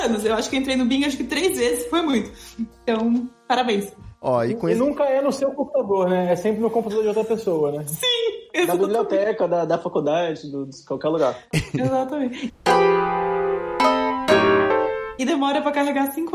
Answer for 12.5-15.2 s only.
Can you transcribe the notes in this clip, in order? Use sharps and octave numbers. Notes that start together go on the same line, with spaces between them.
F3 G4 G#4 B4 G5 B5
C4 A4 D#5 B5
F#2 A2 D#4 G4 C#5
A4 C5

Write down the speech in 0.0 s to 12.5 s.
anos, eu acho que eu entrei no Bing acho que três vezes, foi muito. Então, parabéns. Ó, e com E esse... nunca é no seu computador, né? É sempre no computador de outra pessoa, né? Da biblioteca, da, da faculdade, do, de qualquer lugar. Exatamente.